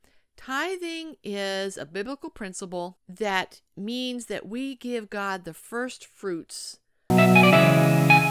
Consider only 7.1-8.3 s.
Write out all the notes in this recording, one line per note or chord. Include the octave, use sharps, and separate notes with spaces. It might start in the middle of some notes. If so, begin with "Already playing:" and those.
Already playing: B2 F#3
E5
G#5
D5
C#3 E3 G#3 E5
G#5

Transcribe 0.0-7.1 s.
Tithing is a biblical principle that means that we give God the first fruits